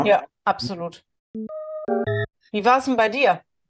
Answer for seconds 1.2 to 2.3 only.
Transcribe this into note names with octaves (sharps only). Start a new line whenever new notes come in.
A3
D#5
A#3 G4 G#4 D5 F5 G5
A2 G#4 E5 A6 A#6